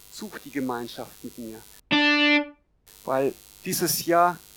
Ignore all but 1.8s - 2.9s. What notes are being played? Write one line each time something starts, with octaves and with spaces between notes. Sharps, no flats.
D4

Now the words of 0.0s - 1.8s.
Sucht die Gemeinschaft mit mir.